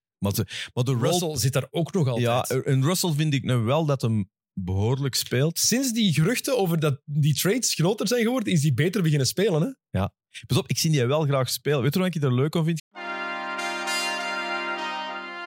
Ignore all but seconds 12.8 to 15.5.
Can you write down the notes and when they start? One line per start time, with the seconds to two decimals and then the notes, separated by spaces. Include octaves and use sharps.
12.95 G3 C4 D#4 F4 G4 F5
13.56 F4 F5
13.86 F4 F5
14.16 F4 F5
14.77 D#4 D#5
15.07 F4 F5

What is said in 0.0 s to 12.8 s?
Maar de, maar de rol- Russell zit daar ook nog altijd. Ja, en Russell vind ik nu wel dat hem behoorlijk speelt. Sinds die geruchten over dat die trades groter zijn geworden, is die beter beginnen spelen. Hè? Pas op, ik zie die wel graag spelen. Weet je wat ik er leuk aan vind?